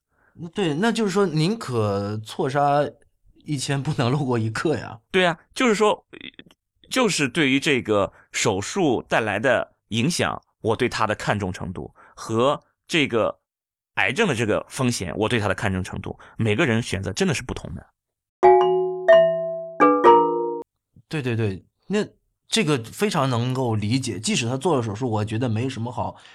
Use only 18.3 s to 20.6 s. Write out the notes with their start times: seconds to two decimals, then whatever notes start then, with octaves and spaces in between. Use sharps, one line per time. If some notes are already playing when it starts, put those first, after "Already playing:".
18.43 F#4 F5 G#5
18.61 C6
19.08 E5 C6
19.80 D4 G#4 B4
20.04 F4 G#4 A#4 A#5 C6